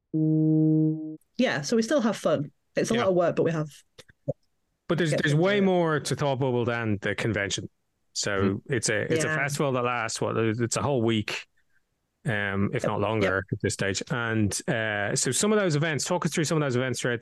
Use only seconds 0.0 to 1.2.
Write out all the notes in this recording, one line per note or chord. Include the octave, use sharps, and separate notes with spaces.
D#3